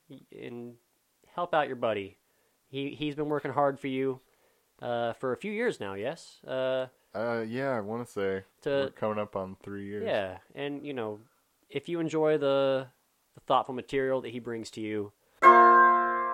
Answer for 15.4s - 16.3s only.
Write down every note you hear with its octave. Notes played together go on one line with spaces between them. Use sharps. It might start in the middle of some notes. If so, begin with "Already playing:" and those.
A#3 F4 C5 E5